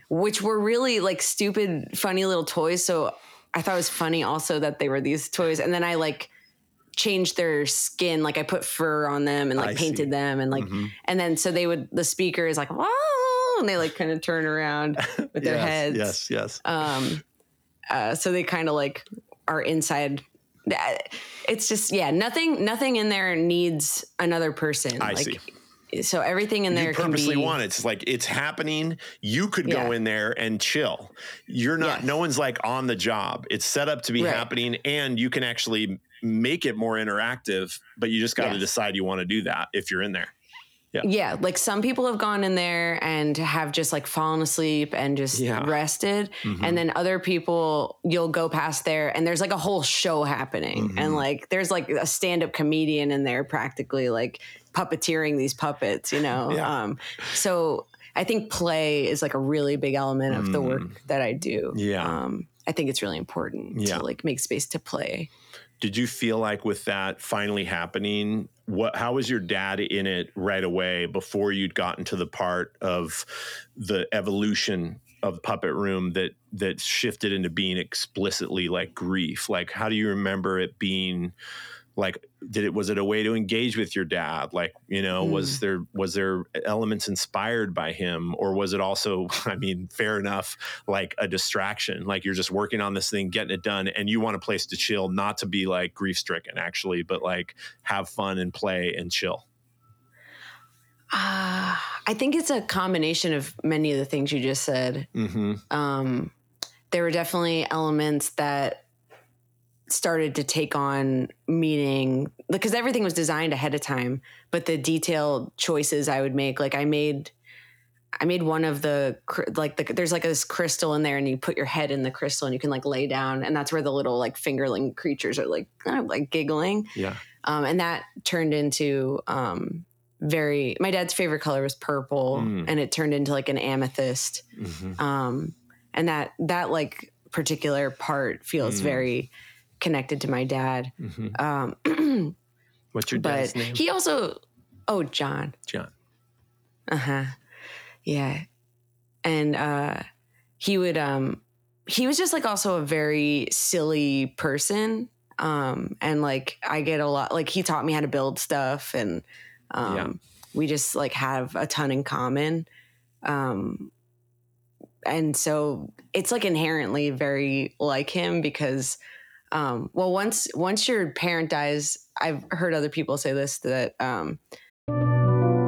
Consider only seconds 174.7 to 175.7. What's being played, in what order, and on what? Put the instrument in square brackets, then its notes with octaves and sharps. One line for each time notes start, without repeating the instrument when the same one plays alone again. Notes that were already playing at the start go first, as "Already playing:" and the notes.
[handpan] B2 D4 D5
D4 D5
B2
F#3 B3 B4
B3 F4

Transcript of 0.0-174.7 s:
which were really like stupid, funny little toys. So I thought it was funny also that they were these toys, and then I like changed their skin, like I put fur on them and like I painted see. Mm-hmm. them, and like and then so they would the speaker is like whoa, and they like kind of turn around with their yes, heads. Yes, yes. Um, Uh, so they kind of like are inside. It's just yeah, nothing nothing in there needs another person. I like, see. So everything in there you can purposely be want it. It's like it's happening. You could go in there and chill. You're not. No one's like on the job. It's set up to be Right. happening, and you can actually make it more interactive. But you just got to decide you want to do that if you're in there. Yeah, yeah. like some people have gone in there and have just like fallen asleep and just Yeah. rested. And then other people, you'll go past there and there's like a whole show happening. And like there's like a stand up comedian in there practically like puppeteering these puppets, you know? Yeah. Um, so I think play is like a really big element of the work that I do. Yeah. Um, I think it's really important Yeah. to like make space to play. Did you feel like with that finally happening, what how was your dad in it right away before you'd gotten to the part of the evolution of puppet room that that shifted into being explicitly like grief? Like how do you remember it being like did it was it a way to engage with your dad? Like you know was mm. there was there elements inspired by him or was it also i mean fair enough like a distraction? Like you're just working on this thing getting it done and you want a place to chill not to be like grief stricken actually but like have fun and play and chill. Ah, I think it's a combination of many of the things you just said. Mm-hmm. Um, there were definitely elements that started to take on meaning because everything was designed ahead of time, but the detailed choices I would make, like I made. I made one of the like the, there's like this crystal in there, and you put your head in the crystal, and you can like lay down, and that's where the little like fingerling creatures are like kind of like giggling. Yeah. Um, and that turned into um, very my dad's favorite color was purple and it turned into like an amethyst. Um, and that that like particular part feels very connected to my dad. Um, What's your but dad's name? he also, oh John, John. Uh huh. Yeah, and uh, he would um he was just like also a very silly person. Um, and like I get a lot like he taught me how to build stuff and um Yeah. we just like have a ton in common. Um and so it's like inherently very like him because um well once once your parent dies, I've heard other people say this that um